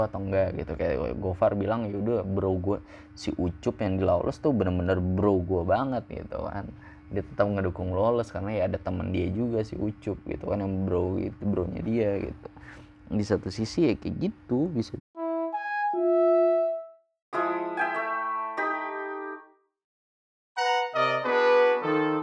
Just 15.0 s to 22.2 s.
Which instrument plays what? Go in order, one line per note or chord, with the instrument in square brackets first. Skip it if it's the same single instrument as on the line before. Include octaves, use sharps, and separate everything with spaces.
[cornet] E4
G#5
[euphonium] F4 [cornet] E5
[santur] F3 G#3 E4 D#6
E5 G5 G#5
A3 E5
D#4 G4 B5 D#6
[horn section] B4 F#5 A#5
C3 A#4 D5 D#5
B3 D4 F#4 G#4 B4
D#3 F3 A4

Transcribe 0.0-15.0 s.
atau enggak gitu. Kayak Gofar bilang ya udah bro gue si Ucup yang di Lawless tuh bener-bener bro gue banget gitu kan. Dia tetap ngedukung Lawless karena ya ada temen dia juga si Ucup gitu kan yang bro itu bronya dia gitu di satu sisi ya kayak gitu bisa